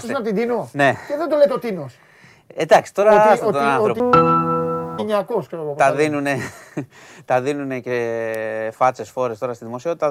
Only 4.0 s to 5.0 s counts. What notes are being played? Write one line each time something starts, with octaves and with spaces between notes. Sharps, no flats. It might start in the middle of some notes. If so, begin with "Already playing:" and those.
Already playing: B3
E3 E6